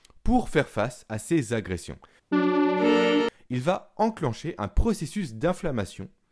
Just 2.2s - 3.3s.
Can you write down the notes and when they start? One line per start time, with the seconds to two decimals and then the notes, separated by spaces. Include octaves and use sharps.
2.32 F#3 D4
2.79 A#3 A4 A#4